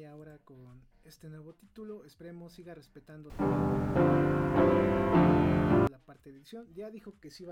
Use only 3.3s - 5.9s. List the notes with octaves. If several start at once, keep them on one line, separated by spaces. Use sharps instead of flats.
F1 E2 D3 G3
G1 G2 D3 F3 C4
A1 G2 F3 C4 E4
F1 F2 D3 F3 A3
A2 G3 D4 F4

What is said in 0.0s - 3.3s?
ahora con este nuevo título. Esperemos siga respetando